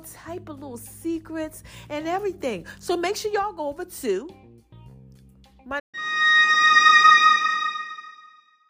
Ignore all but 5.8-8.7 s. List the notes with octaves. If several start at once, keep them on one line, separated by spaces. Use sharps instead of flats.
D#6 A#6